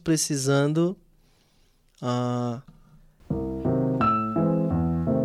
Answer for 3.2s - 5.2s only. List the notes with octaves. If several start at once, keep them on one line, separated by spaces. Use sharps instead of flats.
C2
C3 D#3 F#3 C4
A2 E6
E3 G#3 C4
E2
C3 D#3 A3 C4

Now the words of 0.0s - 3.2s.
precisando. Ah,